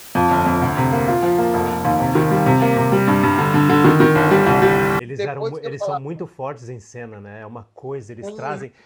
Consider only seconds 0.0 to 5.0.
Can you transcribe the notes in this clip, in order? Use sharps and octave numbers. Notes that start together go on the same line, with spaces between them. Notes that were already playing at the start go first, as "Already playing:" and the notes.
F2
G1
F2
D2
C3
A#3
F4
F3
A#3
F1
F1
D#2
C3
D#3
G3
C3
A#3
C3
G3
G2
G2
D3
D3
D3
D#3
D#3
G1
G3
C2
G3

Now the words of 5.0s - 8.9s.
Eles, eram, eles são muito fortes em cena, né? É uma coisa, eles trazem.